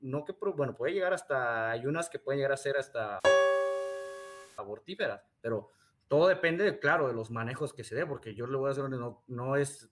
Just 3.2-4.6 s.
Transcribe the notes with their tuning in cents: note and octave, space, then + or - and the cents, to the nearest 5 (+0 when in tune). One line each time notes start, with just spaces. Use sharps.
G4 +0 C#5 +0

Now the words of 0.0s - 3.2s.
no que, bueno, puede llegar hasta, hay unas que pueden llegar a ser hasta